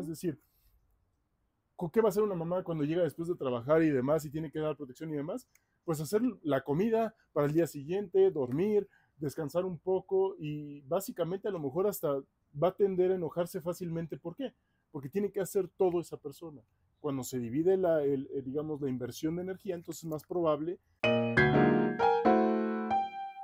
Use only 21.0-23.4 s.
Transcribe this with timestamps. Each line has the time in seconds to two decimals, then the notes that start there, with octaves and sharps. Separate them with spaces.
21.03 A#2 D#5 D#7 F#7
21.37 D2 B2 G6 G#6 B6 C7
21.53 D3 F#3 G#3 A#3 D#4 F4
21.99 A#4 G5 G#5
22.25 A3 E4 F#4 C5
22.91 G5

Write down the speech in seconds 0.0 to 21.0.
Es decir, ¿con ¿qué va a hacer una mamá cuando llega después de trabajar y demás y tiene que dar protección y demás? Pues hacer la comida para el día siguiente, dormir, descansar un poco y básicamente a lo mejor hasta va a tender a enojarse fácilmente. ¿Por qué? Porque tiene que hacer todo esa persona. Cuando se divide la, el- el, digamos, la inversión de energía, entonces es más probable